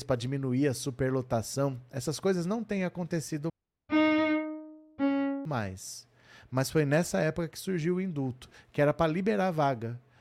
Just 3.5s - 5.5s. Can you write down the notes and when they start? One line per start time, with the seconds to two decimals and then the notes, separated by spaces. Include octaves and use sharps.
3.91 D#4
4.99 C#4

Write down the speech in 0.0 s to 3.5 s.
para diminuir a superlotação. Essas coisas não têm acontecido